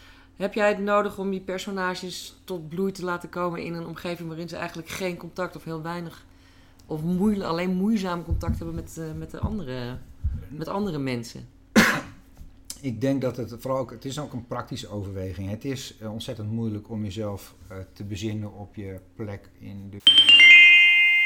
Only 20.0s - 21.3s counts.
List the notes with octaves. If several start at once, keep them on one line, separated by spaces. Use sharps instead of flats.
G7
G7
F7
C7
D#7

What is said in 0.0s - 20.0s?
Heb jij het nodig om die personages tot bloei te laten komen in een omgeving waarin ze eigenlijk geen contact of heel weinig of moeile, alleen moeizaam contact hebben met, eh, met, de andere, met andere mensen? Ik denk dat het vooral ook, het is ook een praktische overweging. Het is eh, ontzettend moeilijk om jezelf eh, te bezinnen op je plek in de